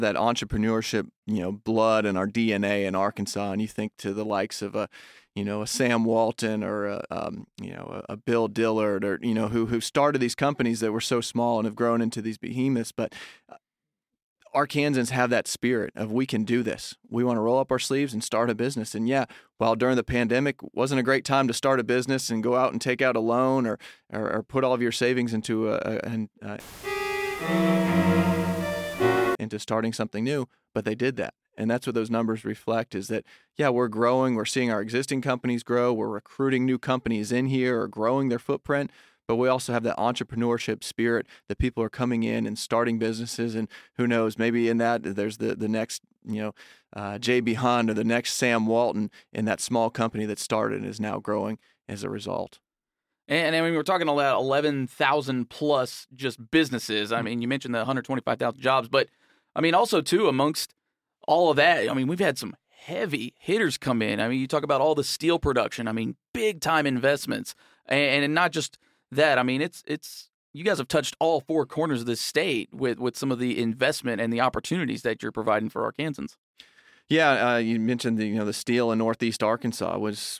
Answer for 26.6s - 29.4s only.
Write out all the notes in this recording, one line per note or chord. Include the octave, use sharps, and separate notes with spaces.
G4 G#4
E3 F#3 E4 A#4
F#2 F3
D5
A#2 C#4 F4 F#4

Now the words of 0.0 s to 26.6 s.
that entrepreneurship, you know, blood in our DNA in Arkansas, and you think to the likes of a, you know, a Sam Walton or a, um, you know, a, a, Bill Dillard or you know who who started these companies that were so small and have grown into these behemoths. But uh, Arkansans have that spirit of we can do this. We want to roll up our sleeves and start a business. And yeah, while during the pandemic wasn't a great time to start a business and go out and take out a loan or or, or put all of your savings into a, a, uh,